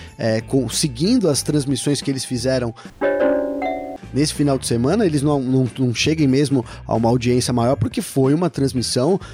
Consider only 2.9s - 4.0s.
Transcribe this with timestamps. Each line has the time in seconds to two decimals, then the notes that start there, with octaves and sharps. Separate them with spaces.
3.01 D4 F4 G4 C5 C#5 D#5
3.20 C#4 D4 E4 F#4 C5 D5
3.62 E5 F#5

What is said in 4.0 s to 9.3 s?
nesse final de semana, eles não, não, não cheguem mesmo a uma audiência maior, porque foi uma transmissão